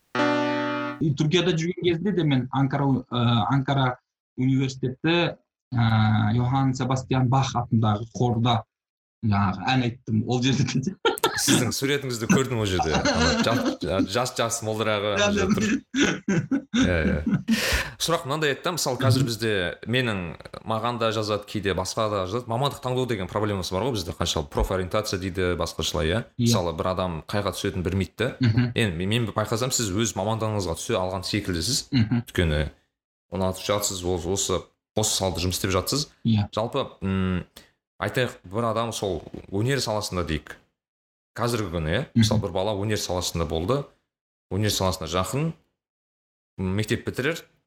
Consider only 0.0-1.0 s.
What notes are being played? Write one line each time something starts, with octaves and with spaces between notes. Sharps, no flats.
B2 D4